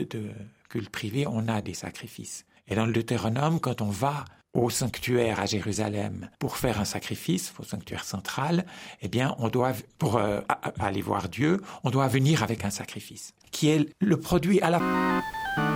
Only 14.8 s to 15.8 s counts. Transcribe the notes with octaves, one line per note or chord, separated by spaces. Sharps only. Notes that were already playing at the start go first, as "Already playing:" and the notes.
Already playing: F#3 C4 D#4
A#5
A5
A5
G5
D#3 A3 D4 F#5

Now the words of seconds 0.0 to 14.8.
de culte privé, on a des sacrifices. Et dans le Deutéronome, quand on va au sanctuaire à Jérusalem pour faire un sacrifice, au sanctuaire central, eh bien, on doit, pour euh, aller voir Dieu, on doit venir avec un sacrifice, qui est le produit, à la